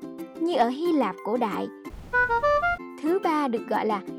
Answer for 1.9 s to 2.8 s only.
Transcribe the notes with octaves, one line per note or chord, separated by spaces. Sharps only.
B4
A#4
D5
F5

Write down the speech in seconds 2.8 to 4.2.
thứ ba được gọi là